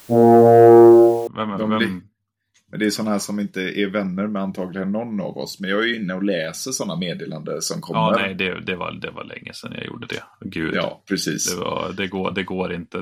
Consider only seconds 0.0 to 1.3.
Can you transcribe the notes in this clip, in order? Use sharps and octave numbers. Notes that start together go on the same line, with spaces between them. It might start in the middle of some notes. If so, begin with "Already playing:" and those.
A#2